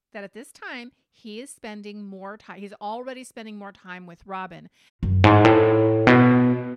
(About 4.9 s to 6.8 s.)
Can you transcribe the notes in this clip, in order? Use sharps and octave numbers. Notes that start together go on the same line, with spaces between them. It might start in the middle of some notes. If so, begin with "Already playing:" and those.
F#2
G#2
A2
B2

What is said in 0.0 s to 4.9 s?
that at this time, he is spending more time. He's already spending more time with Robyn.